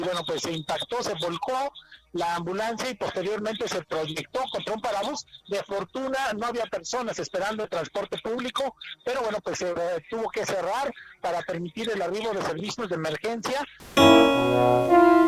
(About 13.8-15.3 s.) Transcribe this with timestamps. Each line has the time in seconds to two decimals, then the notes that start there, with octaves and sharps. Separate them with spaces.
13.97 A#2 D#3 C#4 E4
14.35 B2
14.89 E4 F4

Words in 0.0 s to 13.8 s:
bueno pues se impactó, se volcó la ambulancia y posteriormente se proyectó contra un parabús. De fortuna no había personas esperando el transporte público, pero bueno, pues se eh, tuvo que cerrar para permitir el arribo de servicios de emergencia.